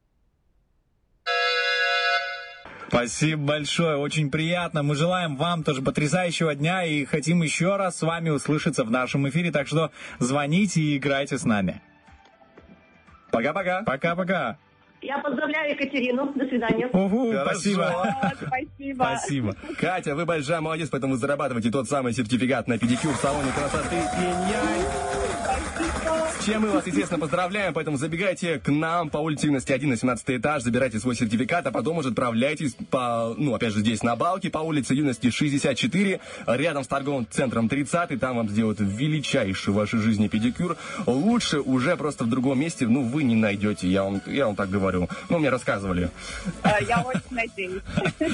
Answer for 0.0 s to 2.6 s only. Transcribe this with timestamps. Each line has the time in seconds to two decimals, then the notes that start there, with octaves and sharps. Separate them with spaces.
1.26 B4 C#5 F5 E6 F#6 G#6